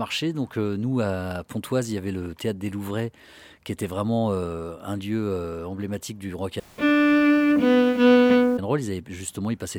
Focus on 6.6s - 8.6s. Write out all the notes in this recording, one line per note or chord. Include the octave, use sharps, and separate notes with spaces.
D4
B3
B3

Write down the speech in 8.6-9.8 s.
and roll. Ils avaient justement, ils passaient